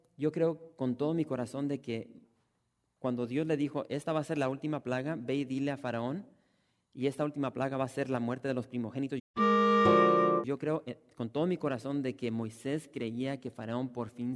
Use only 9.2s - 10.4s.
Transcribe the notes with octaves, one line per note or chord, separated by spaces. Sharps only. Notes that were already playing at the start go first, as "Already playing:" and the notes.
G#3 A#4 D6
D3 F3 F#4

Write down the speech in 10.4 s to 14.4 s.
Yo creo eh, con todo mi corazón de que Moisés creía que Faraón por fin